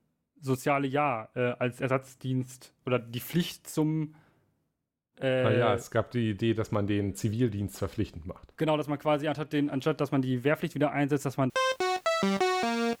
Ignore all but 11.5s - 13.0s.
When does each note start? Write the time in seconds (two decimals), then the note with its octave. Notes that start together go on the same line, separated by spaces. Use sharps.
11.56 C5
11.80 F#4
12.06 E5
12.23 G3
12.41 F#4
12.63 A#3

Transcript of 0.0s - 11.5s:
soziale Jahr äh, als Ersatzdienst oder die Pflicht zum äh, ah ja, es gab die Idee, dass man den Zivildienst verpflichtend macht. Genau, dass man quasi anstatt, den, anstatt dass man die Wehrpflicht wieder einsetzt, dass man